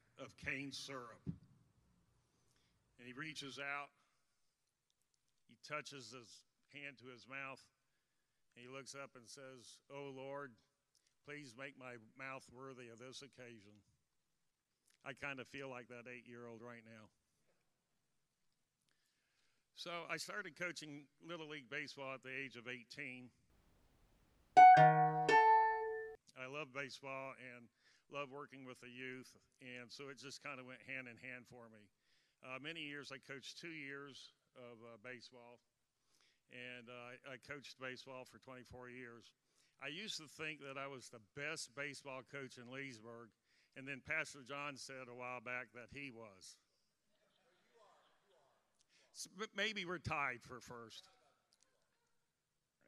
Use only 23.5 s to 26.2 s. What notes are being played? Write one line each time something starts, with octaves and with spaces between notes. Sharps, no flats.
F#5
D#3
A4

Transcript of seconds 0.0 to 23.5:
of cane syrup. And he reaches out, he touches his hand to his mouth, and he looks up and says, Oh Lord, please make my mouth worthy of this occasion. I kind of feel like that eight year old right now. So I started coaching Little League Baseball at the age of 18.